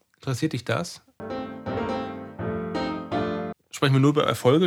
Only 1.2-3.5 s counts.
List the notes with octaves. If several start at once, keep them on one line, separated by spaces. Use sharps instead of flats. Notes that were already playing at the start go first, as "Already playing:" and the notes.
Already playing: G2 D#3 A3
C4
G2 D#3 A3 C4
A#3
C4
G2 F3 A3
C4 D#4
G2 F3 A3 D4 F4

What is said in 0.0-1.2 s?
Interessiert dich das?